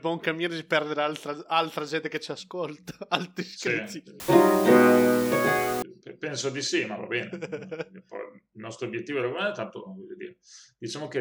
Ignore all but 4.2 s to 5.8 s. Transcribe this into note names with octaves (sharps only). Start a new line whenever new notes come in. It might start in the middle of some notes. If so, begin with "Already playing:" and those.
F#3 G3 D#4 F4
B2 G#3 D#4 G5
C#5
G#4 F#5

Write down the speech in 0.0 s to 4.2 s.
buon cammino di perdere altra, altra gente che ci ascolta? Altri iscritti?